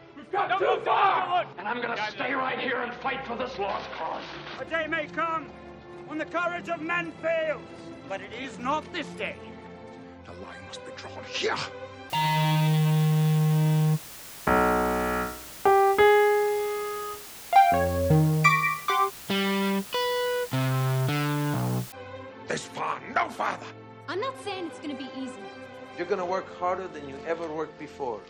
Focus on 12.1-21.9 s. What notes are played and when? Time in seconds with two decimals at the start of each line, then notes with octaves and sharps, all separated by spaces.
12.13 D#3 A#5
14.47 B1
15.65 G4
15.98 G#4
17.53 F5 G5
17.72 F2 C#5
18.10 D#3
18.44 C#6 D6 A#6 B6 D7
18.88 G4 F#5 C6 D6
19.30 G3
19.94 B4
20.53 C3
21.09 D3
21.54 B1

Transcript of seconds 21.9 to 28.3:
This far, no farther. I'm not saying it's going to be easy. You're going to work harder than you ever worked before.